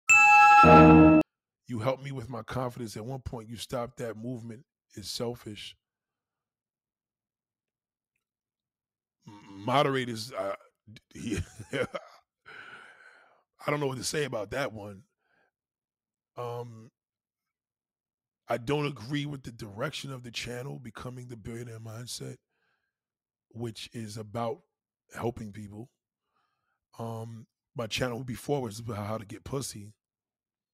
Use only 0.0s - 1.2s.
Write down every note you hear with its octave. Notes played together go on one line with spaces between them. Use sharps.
G#5 E6 E7
E2 A#3 D#4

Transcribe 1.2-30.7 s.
you helped me with my confidence. At one point, you stopped that movement is selfish. Moderators, uh, he, I don't know what to say about that one. Um, I don't agree with the direction of the channel becoming the billionaire mindset, which is about helping people. Um, my channel before was about how to get pussy.